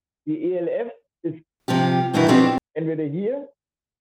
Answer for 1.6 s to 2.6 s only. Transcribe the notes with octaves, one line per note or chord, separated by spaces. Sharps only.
C3 F3 F4 G4
G2 B2 D#3 E3 D#4 E4
B2 F3 B3 C4 D4 G4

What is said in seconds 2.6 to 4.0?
entweder hier